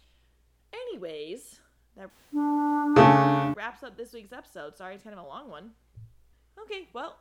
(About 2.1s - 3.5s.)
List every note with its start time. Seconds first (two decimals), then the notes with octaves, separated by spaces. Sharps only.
2.33 D4
2.96 C#3 A3